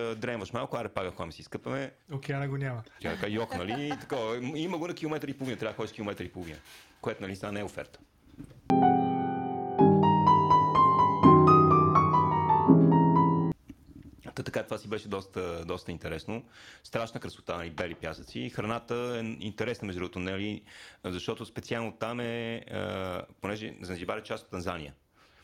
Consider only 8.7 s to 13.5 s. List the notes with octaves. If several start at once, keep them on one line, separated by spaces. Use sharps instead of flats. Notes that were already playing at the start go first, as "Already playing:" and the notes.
Already playing: C3 F3 G#3 G5
F#5
G2 D#3 G3 G#5
A#5
B5
B5
C6
B5
F#2 D#3 F#3 C6
D#6
D6
C#6
B5
A#5
A5
C3 E3 G#3 C#4
A#5
B5